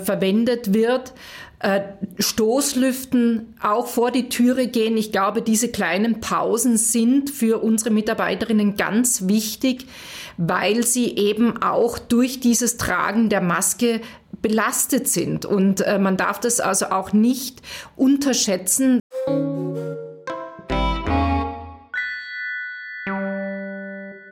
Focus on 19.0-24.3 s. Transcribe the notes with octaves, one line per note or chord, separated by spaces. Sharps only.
C5
D#3 C#4
F#4
A#4
E4 C5
G#1 C3 G3 E4
E2 G#2 A#3 C#4
F#6 A6 B6
G3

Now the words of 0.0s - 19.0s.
verwendet wird äh, Stoßlüften auch vor die Türe gehen. Ich glaube, diese kleinen Pausen sind für unsere Mitarbeiterinnen ganz wichtig, weil sie eben auch durch dieses Tragen der Maske belastet sind. Und äh, man darf das also auch nicht unterschätzen,